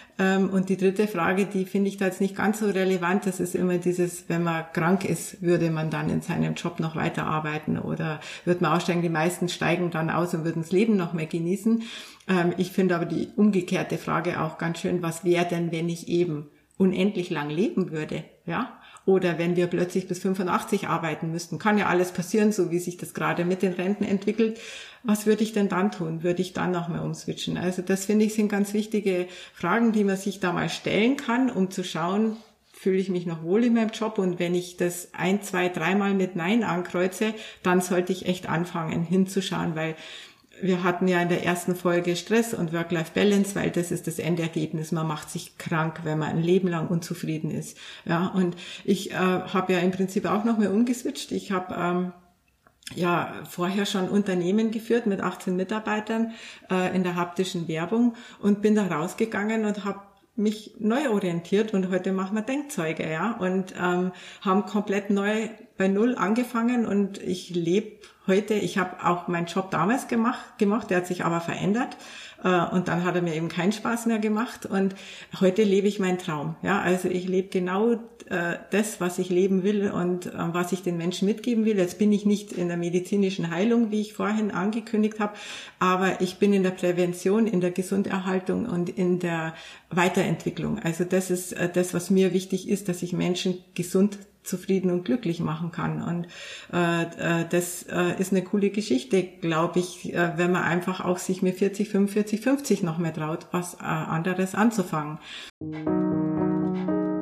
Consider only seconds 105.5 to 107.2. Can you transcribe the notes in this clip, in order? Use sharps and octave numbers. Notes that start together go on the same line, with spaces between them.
D#3
F#3 D#4
D#3
F#3 D#4
F#3
D#4 G#4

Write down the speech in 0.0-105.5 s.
Ähm, und die dritte Frage, die finde ich da jetzt nicht ganz so relevant, das ist immer dieses, wenn man krank ist, würde man dann in seinem Job noch weiterarbeiten oder wird man aussteigen? Die meisten steigen dann aus und würden das Leben noch mehr genießen. Ähm, ich finde aber die umgekehrte Frage auch ganz schön, was wäre denn, wenn ich eben unendlich lang leben würde? Ja, oder wenn wir plötzlich bis 85 arbeiten müssten, kann ja alles passieren, so wie sich das gerade mit den Renten entwickelt. Was würde ich denn dann tun? Würde ich dann nochmal umswitchen? Also das finde ich sind ganz wichtige Fragen, die man sich da mal stellen kann, um zu schauen, fühle ich mich noch wohl in meinem Job und wenn ich das ein, zwei, dreimal mit Nein ankreuze, dann sollte ich echt anfangen hinzuschauen, weil wir hatten ja in der ersten Folge Stress und Work-Life-Balance, weil das ist das Endergebnis. Man macht sich krank, wenn man ein Leben lang unzufrieden ist. Ja, und ich äh, habe ja im Prinzip auch noch mehr umgeswitcht. Ich habe ähm, ja vorher schon Unternehmen geführt mit 18 Mitarbeitern äh, in der haptischen Werbung und bin da rausgegangen und habe mich neu orientiert und heute machen wir Denkzeuge, ja, und ähm, haben komplett neu bei Null angefangen und ich lebe heute, ich habe auch meinen Job damals gemacht, gemacht, der hat sich aber verändert äh, und dann hat er mir eben keinen Spaß mehr gemacht und heute lebe ich meinen Traum. Ja, also ich lebe genau äh, das, was ich leben will und äh, was ich den Menschen mitgeben will. Jetzt bin ich nicht in der medizinischen Heilung, wie ich vorhin angekündigt habe, aber ich bin in der Prävention, in der Gesunderhaltung und in der Weiterentwicklung. Also das ist das, was mir wichtig ist, dass ich Menschen gesund zufrieden und glücklich machen kann. Und äh, äh, das äh, ist eine coole Geschichte, glaube ich, äh, wenn man einfach auch sich mit 40, 45, 50 noch mehr traut, was äh, anderes anzufangen.